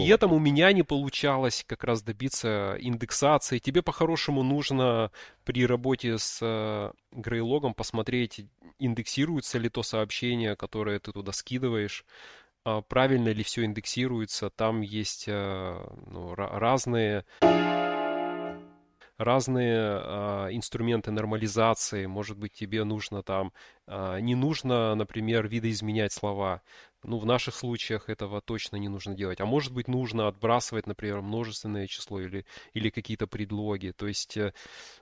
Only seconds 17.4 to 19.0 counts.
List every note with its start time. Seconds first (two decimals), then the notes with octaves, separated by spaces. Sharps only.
17.42 F3 D4 E4 F4 G#4